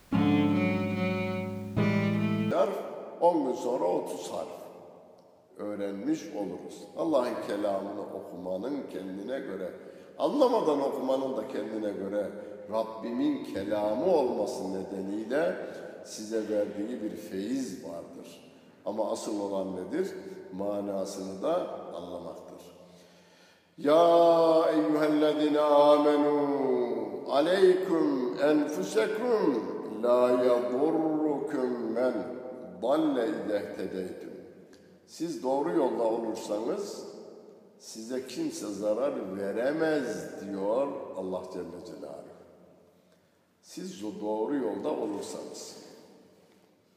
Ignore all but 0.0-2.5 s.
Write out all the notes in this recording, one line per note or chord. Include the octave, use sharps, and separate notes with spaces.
G#2 D3 F3 G#3 C#4
F#3
F#3
A2 E3 G3 G#3
A3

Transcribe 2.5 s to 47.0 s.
harf, on gün sonra otuz harf. Öğrenmiş oluruz. Allah'ın kelamını okumanın kendine göre, anlamadan okumanın da kendine göre Rabbimin kelamı olması nedeniyle size verdiği bir feyiz vardır. Ama asıl olan nedir? Manasını da anlamaktır. Ya eyyühellezine amenu aleyküm enfusekum la yadurrukum men dalle idehtedeytüm. Siz doğru yolda olursanız size kimse zarar veremez diyor Allah Celle Celaluhu. Siz doğru yolda olursanız.